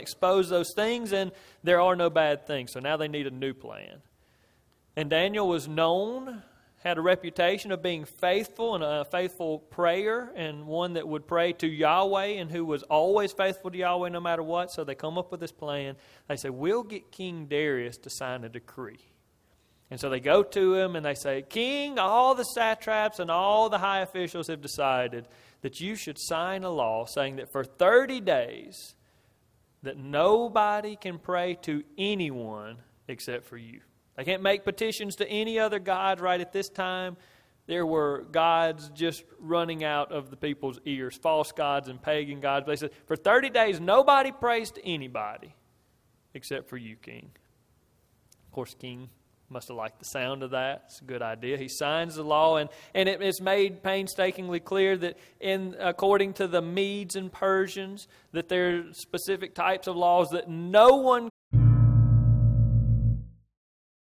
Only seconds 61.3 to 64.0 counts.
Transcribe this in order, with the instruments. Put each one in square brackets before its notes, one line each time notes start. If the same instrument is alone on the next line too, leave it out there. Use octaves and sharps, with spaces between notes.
[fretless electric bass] A1 A#2 D3